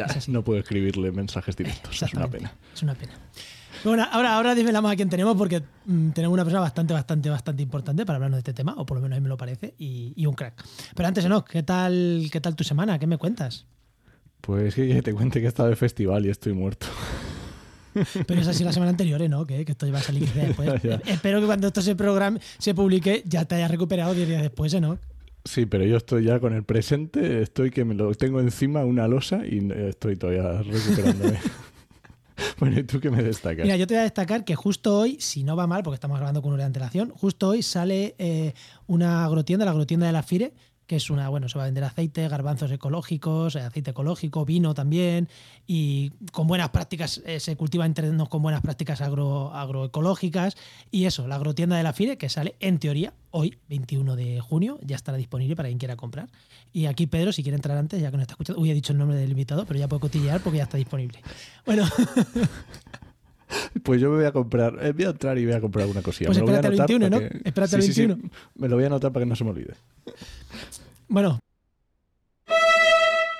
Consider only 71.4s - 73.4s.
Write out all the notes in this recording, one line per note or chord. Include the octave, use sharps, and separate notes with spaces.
E5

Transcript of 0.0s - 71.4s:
Es así. no puedo escribirle mensajes directos. Es una pena. Es una pena. Bueno, ahora, ahora desvelamos a quién tenemos porque mm, tenemos una persona bastante, bastante, bastante importante para hablarnos de este tema, o por lo menos a mí me lo parece, y, y un crack. Pero antes, Enoch, ¿qué tal, ¿qué tal tu semana? ¿Qué me cuentas? Pues que te cuente que he estado de festival y estoy muerto. Pero ha sido la semana anterior, ¿eh? ¿no? Que, que esto iba a salir después. Eh, Espero que cuando esto se programe, se publique, ya te hayas recuperado 10 días después, ¿eh? ¿no? Sí, pero yo estoy ya con el presente, estoy que me lo tengo encima una losa y eh, estoy todavía recuperándome. bueno, ¿y tú qué me destacas? Mira, yo te voy a destacar que justo hoy, si no va mal, porque estamos grabando con una antelación, justo hoy sale eh, una agrotienda, la agrotienda de la FIRE, que es una, bueno, se va a vender aceite, garbanzos ecológicos, eh, aceite ecológico, vino también, y con buenas prácticas, eh, se cultiva en terrenos con buenas prácticas agro, agroecológicas, y eso, la agrotienda de la FIRE, que sale en teoría hoy, 21 de junio, ya estará disponible para quien quiera comprar. Y aquí Pedro, si quiere entrar antes, ya que no está escuchando, uy, he dicho el nombre del invitado, pero ya puedo cotillear porque ya está disponible. Bueno. Pues yo me voy a comprar, eh, voy a entrar y voy a comprar una cosilla. Pues espérate al anotar 21, para ¿no? que- Espérate al Sí, sí, sí, 21. me lo voy a anotar para que no se me olvide. Bueno,